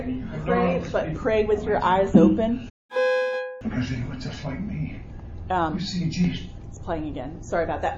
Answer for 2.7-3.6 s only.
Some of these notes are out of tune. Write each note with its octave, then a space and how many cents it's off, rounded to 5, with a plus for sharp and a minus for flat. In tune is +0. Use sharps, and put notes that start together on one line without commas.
C5 -45 G#5 -15